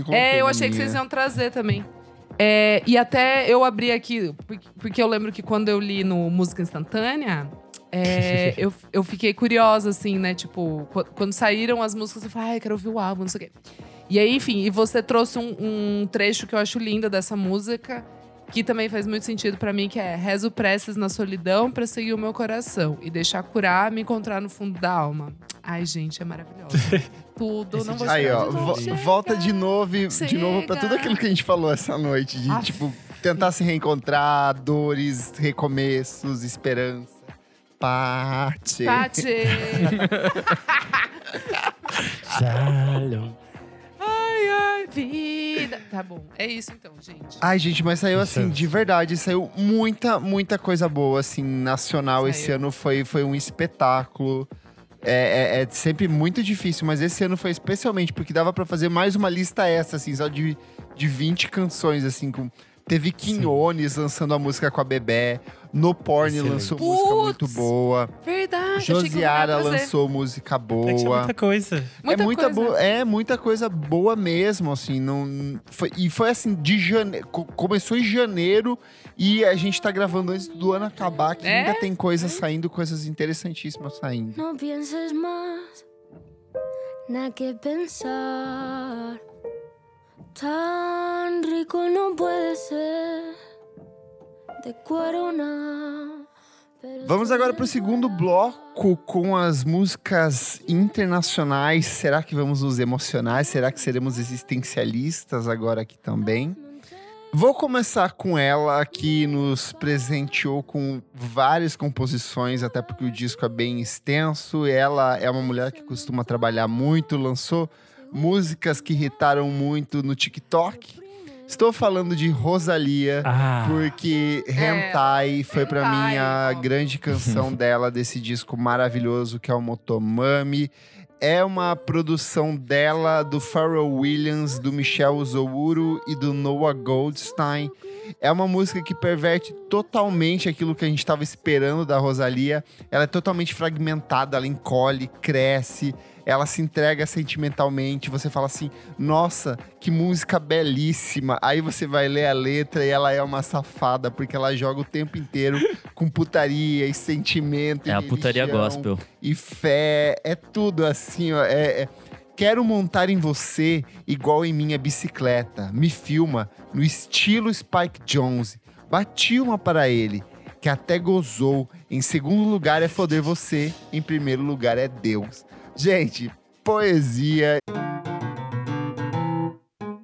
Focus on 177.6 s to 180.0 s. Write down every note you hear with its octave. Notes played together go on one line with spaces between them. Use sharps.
G#3
D3 F3
D3 F3
B2 D3
C3
B2
B2 D3
B2 D3
C3 E3
G#3